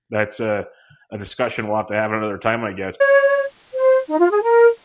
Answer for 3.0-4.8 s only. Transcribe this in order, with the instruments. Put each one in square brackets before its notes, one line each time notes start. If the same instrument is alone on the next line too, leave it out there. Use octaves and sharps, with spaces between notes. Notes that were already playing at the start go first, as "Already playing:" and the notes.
Already playing: [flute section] C#5
C5
D#4
F4
G#4
A#4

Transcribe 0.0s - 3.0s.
That's a, a discussion we'll have to have another time, I guess.